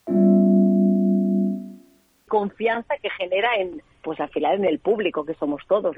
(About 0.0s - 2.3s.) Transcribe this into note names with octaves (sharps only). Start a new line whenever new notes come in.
G3 B3 C#4 F4 E5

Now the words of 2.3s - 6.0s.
confianza que genera en, pues al final en el público, que somos todos